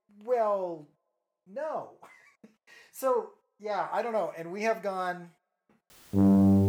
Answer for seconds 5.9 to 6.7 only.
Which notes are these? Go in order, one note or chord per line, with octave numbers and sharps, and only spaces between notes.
G2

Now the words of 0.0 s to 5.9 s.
well, no. so yeah, I don't know. And we have gone